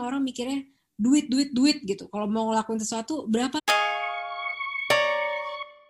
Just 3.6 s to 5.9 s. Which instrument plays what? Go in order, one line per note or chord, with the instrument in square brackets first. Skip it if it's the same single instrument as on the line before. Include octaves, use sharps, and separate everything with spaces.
[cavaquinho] G#4 D#5 F5 [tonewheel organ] C#6
[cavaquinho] C#5 A#5 [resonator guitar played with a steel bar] D5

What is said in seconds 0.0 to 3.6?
orang mikirnya duit duit duit gitu. Kalau mau ngelakuin sesuatu berapa